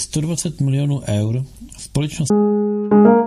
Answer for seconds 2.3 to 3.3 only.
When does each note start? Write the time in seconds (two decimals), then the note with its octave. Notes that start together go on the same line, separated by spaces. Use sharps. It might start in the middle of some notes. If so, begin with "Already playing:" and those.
Already playing: G#3
2.91 G#3
3.05 A#3